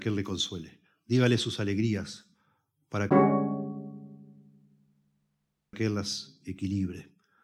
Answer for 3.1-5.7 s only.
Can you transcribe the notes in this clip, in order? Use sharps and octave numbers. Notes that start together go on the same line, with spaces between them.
D3 G3 G#3 C#4 F#4 C#5